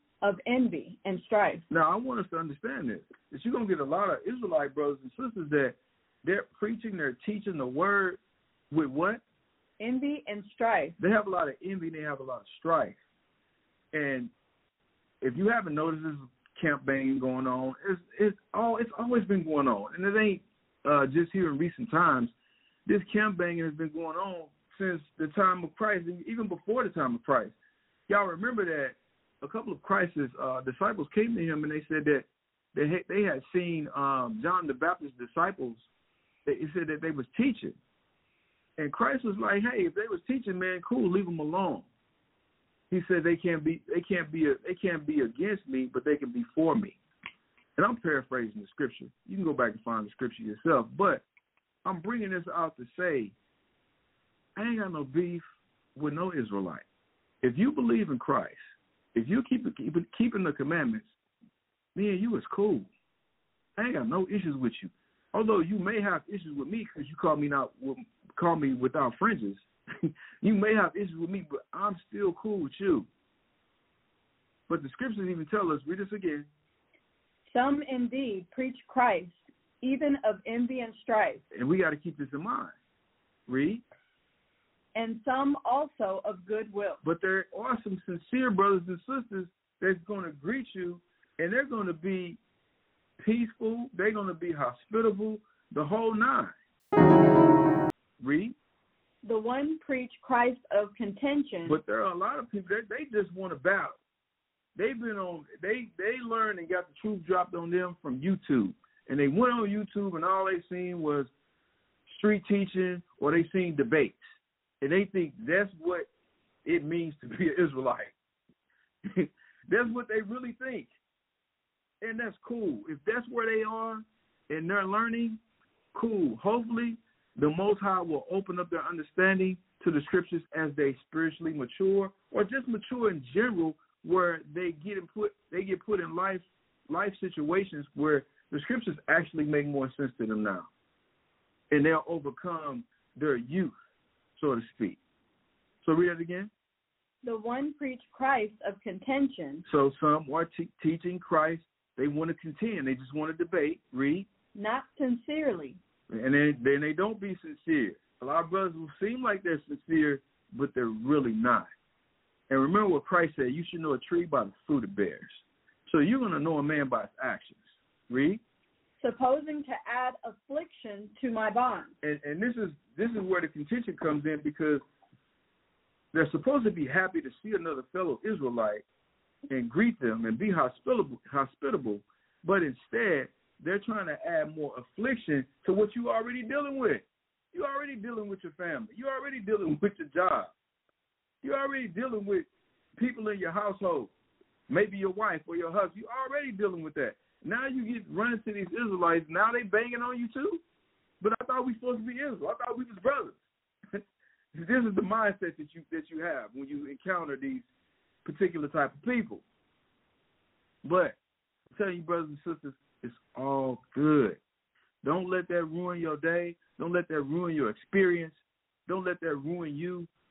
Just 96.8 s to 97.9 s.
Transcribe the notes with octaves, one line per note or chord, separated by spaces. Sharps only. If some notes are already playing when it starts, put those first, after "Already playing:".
G#4
D#2 C#3 F#3 D#4 F#4
E4
D#4
E4
D#4 F#4
D#4 F#4